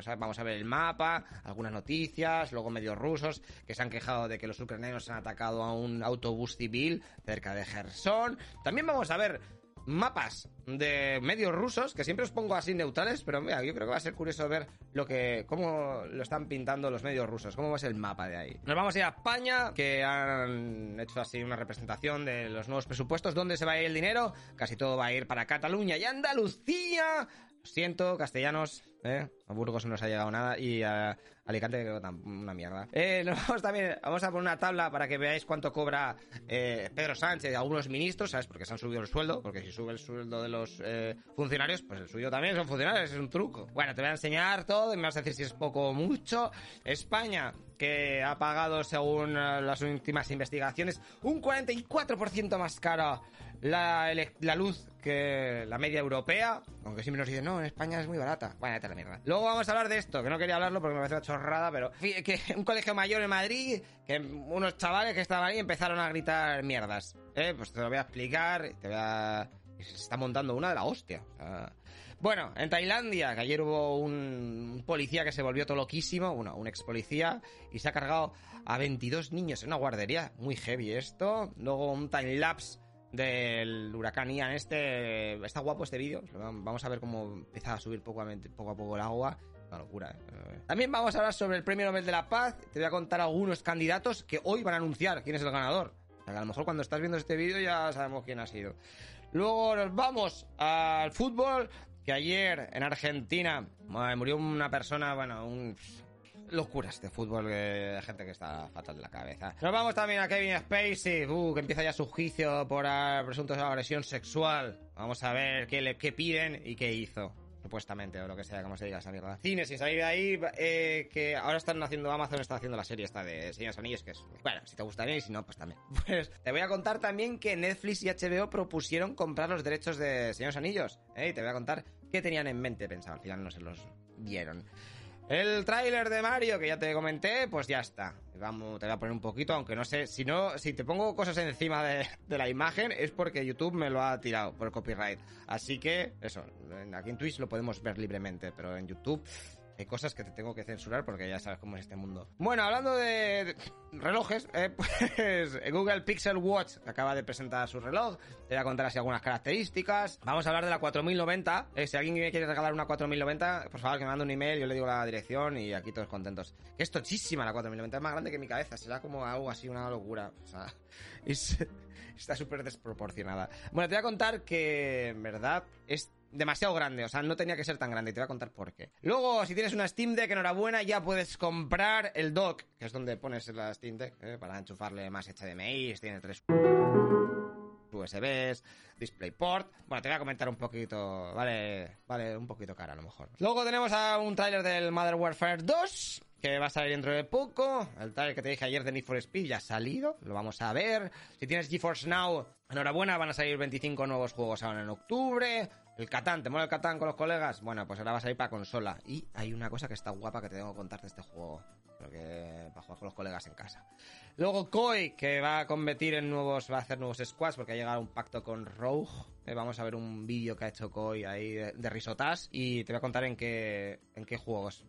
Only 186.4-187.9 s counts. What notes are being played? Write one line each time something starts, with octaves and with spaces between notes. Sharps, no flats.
E3
F#4
B2
G#3
G#3